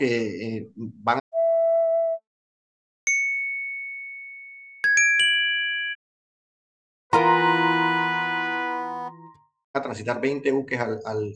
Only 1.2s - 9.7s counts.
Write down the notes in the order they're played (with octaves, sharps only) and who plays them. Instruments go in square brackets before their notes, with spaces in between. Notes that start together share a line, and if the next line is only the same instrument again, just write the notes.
[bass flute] E5
[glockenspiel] C#7
G#6
D7
F#7
[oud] E3 F4 A#4 [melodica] B3 [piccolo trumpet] B4 [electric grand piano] A#5 C6